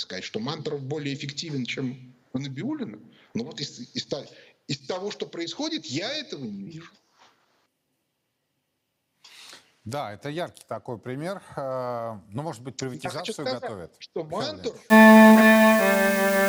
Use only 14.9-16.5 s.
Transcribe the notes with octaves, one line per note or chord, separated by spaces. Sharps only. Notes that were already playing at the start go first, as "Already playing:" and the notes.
Already playing: A3
A3
G3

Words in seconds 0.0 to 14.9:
сказать, что Мантров более эффективен, чем Набиулина? Ну вот из, из, из того, что происходит, я этого не вижу. Да, это яркий такой пример. Э, ну, может быть, приватизацию сказать, готовят. Что Мантур–